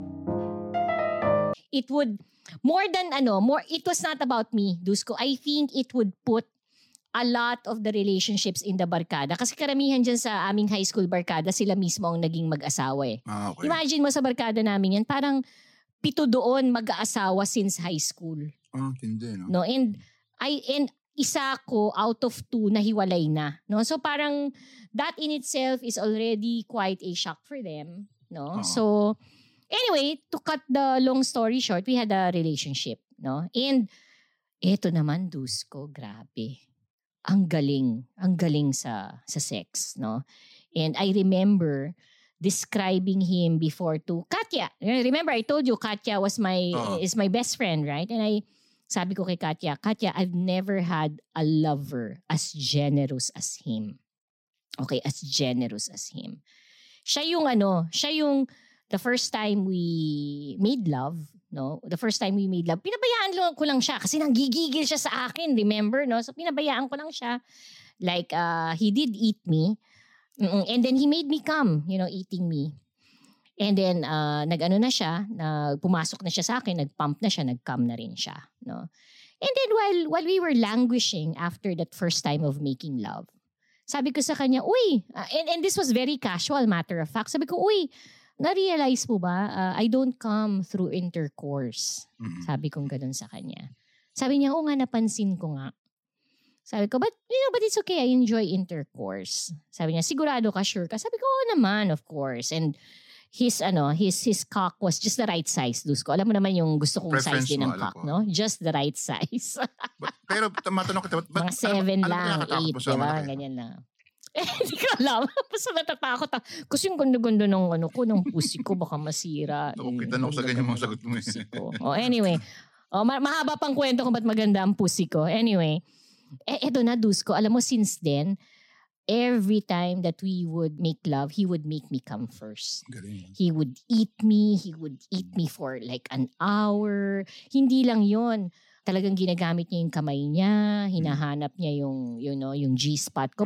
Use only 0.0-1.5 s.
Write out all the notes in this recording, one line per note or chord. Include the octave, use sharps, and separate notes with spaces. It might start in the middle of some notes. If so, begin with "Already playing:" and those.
Already playing: F#2 D#3
G#2 F3
F5
E5
D#5
G#2 D#3 D5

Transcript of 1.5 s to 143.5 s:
it would, more than ano, more, it was not about me, Dusko. I think it would put a lot of the relationships in the barkada. Kasi karamihan dyan sa aming high school barkada, sila mismo ang naging mag-asawa eh. Ah, okay. Imagine mo sa barkada namin yan, parang pito doon mag-aasawa since high school. Ah, tindi, no? No? And, I, and isa ko out of two na hiwalay na. No? So parang that in itself is already quite a shock for them. No? Oo. So, anyway, to cut the long story short, we had a relationship. No? And, eto naman, Dusko, grabe. Ang galing. Ang galing sa, sa sex. No? And I remember describing him before to Katya. Remember, I told you Katya was my Oo. is my best friend, right? And I sabi ko kay Katya, Katya, I've never had a lover as generous as him. Okay, as generous as him. Siya yung ano, siya yung the first time we made love, no? The first time we made love, pinabayaan ko lang siya kasi nanggigigil siya sa akin, remember, no? So pinabayaan ko lang siya. Like, uh, he did eat me. And then he made me come, you know, eating me. And then, uh, nag-ano na siya, na pumasok na siya sa akin, nag-pump na siya, nag-come na rin siya. No? And then, while, while we were languishing after that first time of making love, sabi ko sa kanya, uy, uh, and, and this was very casual, matter of fact. Sabi ko, uy, na-realize mo ba, uh, I don't come through intercourse. Mm. Sabi kong ganun sa kanya. Sabi niya, oo nga, napansin ko nga. Sabi ko, but, you know, but it's okay, I enjoy intercourse. Sabi niya, sigurado ka, sure ka? Sabi ko, oo naman, of course. And his, ano, his, his cock was just the right size, Dusko. Alam mo naman yung gusto kong Preference size din ng cock, ko. no? Just the right size. But- pero matanong kita, ba't, Mga seven ano, lang, ano eight, mo sa di ba? malaki? Ganyan lang. Eh, hindi ko alam. Basta natatakot ako. Kasi yung ganda-ganda ng ano ko, ng pussy ko, baka masira. Na ko sa ganyan mga sagot mo eh. Oh, anyway. Oh, ma- mahaba pang kwento kung ba't maganda ang pussy ko. Anyway. Eh, eto na, Dusko. Alam mo, since then, every time that we would make love, he would make me come first. Galing. He would eat me. He would eat me for like an hour. Hindi lang yon Talagang ginagamit niya yung kamay niya. Hinahanap niya yung, you know, yung G-spot ko.